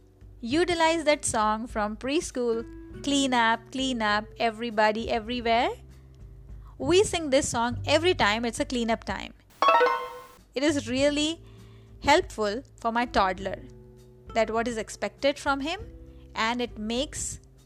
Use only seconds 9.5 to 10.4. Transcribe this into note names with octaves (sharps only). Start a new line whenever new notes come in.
C#6
E5
A#5
B4
C6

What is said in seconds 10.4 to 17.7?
It is really helpful for my toddler that what is expected from him and it makes